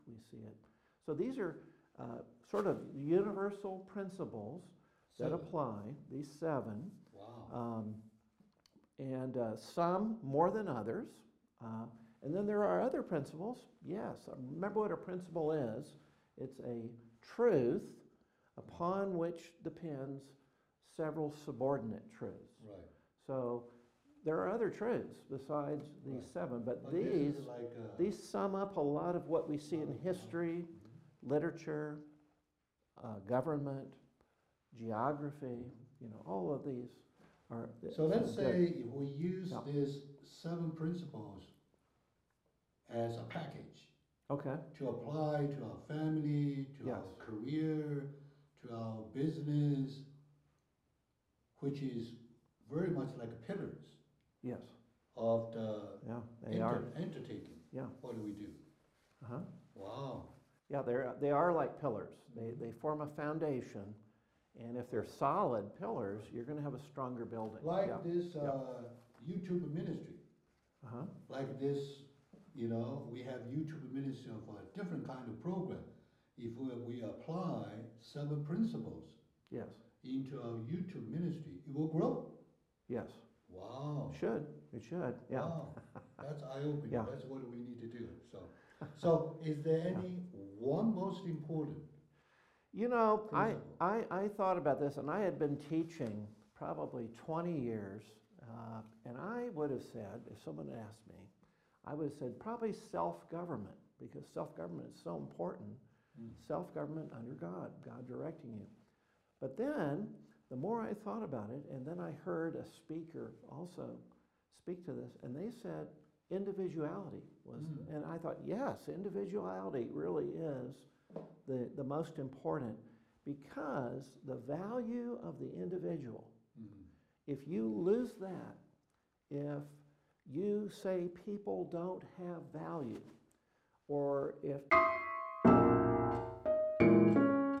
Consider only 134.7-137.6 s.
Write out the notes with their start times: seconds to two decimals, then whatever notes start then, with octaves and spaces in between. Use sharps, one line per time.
134.71 E5 C6 C#6 D#6 B6 C7
135.45 B1 F#2 A#2 G4 E6
136.46 D#5
136.80 A#2 E3 G#3 G#4 C#7 D7
137.16 C#4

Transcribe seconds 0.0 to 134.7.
We see it. So these are uh, sort of universal principles that Seven. apply. These seven. Wow. Um, and uh, some more than others. Uh, and then there are other principles. Yes, remember what a principle is it's a truth upon which depends several subordinate truths. Right. So there are other truths besides these seven, but, But this these, is like uh, these sum up a lot of what we see in history, literature, uh, government, geography, you know, all of these are. So let's say if we use Yeah. these seven principles as a package Okay, to apply to our family, to our Yes. career, to our business, which is very much like pillars yes, of the yeah, they are, enter- yeah, What do we do? uh-huh. Wow. Yeah, they're, they are like pillars. They, they form a foundation, and if they're solid pillars, you're gonna have a stronger building. Yeah, Like this uh, YouTube ministry, Uh-huh, like this, you know, we have YouTube ministry of a different kind of program. If we, we apply seven principles yes, into our YouTube ministry, it will grow. yes, Wow. should, it should, yeah. Wow. That's eye-opening. Yeah. That's what we need to do. So, so is there any one most important? You know, I, Principle. I, I thought about this, and I had been teaching probably 20 years, uh, and I would have said, if someone had asked me, I would have said probably self-government, because self-government is so important. Mm. Self-government under God, God directing you. But then, the more I thought about it, and then I heard a speaker also speak to this, and they said individuality was, Mm. and I thought, yes, individuality really is the, the most important because the value of the individual, Mm. if you lose that, if you say people don't have value, or if